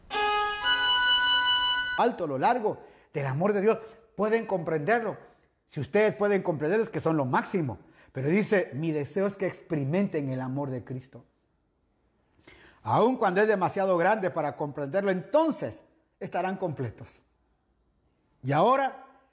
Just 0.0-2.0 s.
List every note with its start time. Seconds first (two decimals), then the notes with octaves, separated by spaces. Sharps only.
0.11 G#4
0.63 B5 F#6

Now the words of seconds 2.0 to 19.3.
alto, lo largo del amor de Dios? Pueden comprenderlo. Si ustedes pueden comprenderlo es que son lo máximo. Pero dice, mi deseo es que experimenten el amor de Cristo. Aun cuando es demasiado grande para comprenderlo, entonces estarán completos. Y ahora,